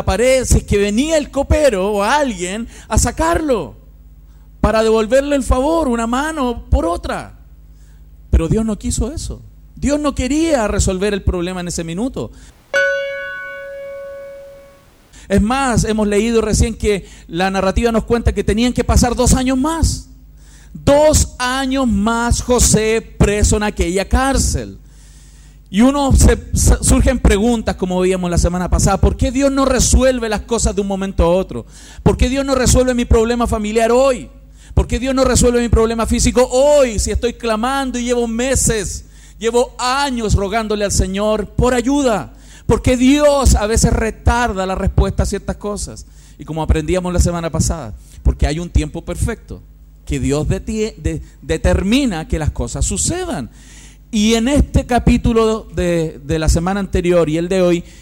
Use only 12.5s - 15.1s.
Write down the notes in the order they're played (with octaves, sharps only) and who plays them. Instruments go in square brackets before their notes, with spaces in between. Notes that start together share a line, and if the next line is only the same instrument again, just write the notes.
[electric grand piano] C#5 F#6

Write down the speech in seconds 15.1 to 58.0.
Es más, hemos leído recién que la narrativa nos cuenta que tenían que pasar dos años más. Dos años más José preso en aquella cárcel. Y uno se, surgen preguntas, como veíamos la semana pasada, ¿por qué Dios no resuelve las cosas de un momento a otro? ¿Por qué Dios no resuelve mi problema familiar hoy? ¿Por qué Dios no resuelve mi problema físico hoy? Si estoy clamando y llevo meses, llevo años rogándole al Señor por ayuda. ¿Por qué Dios a veces retarda la respuesta a ciertas cosas? Y como aprendíamos la semana pasada, porque hay un tiempo perfecto que Dios determina que las cosas sucedan. Y en este capítulo de, la semana anterior y el de hoy,